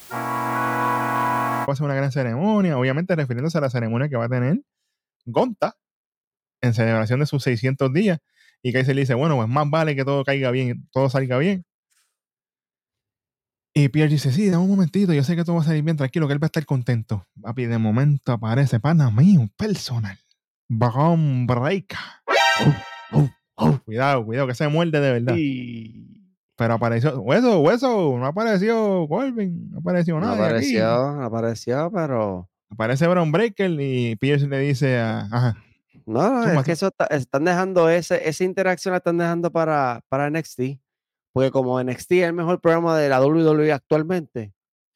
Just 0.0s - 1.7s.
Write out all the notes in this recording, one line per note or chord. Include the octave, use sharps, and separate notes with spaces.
B2 A#3 C#4 E4 A#4
B4
B4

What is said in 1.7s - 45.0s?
va a ser una gran ceremonia. Obviamente refiriéndose a la ceremonia que va a tener Gonta en celebración de sus 600 días. Y Kaiser le dice, bueno, pues más vale que todo caiga bien, todo salga bien. Y Pierre dice, sí, dame un momentito, yo sé que todo va a salir bien, tranquilo, que él va a estar contento. Papi, de momento aparece pana mío, personal. Bron Breaker. Cuidado, cuidado, que se muerde de verdad. Y- Pero apareció, hueso, hueso, no apareció Colvin, no apareció No nada. apareció, no apareció, pero. Aparece Bron Breaker y Pierce le dice a, ajá, No, no, es que eso está- están dejando ese, esa interacción la están dejando para, para NXT. Porque como NXT es el mejor programa de la WWE actualmente,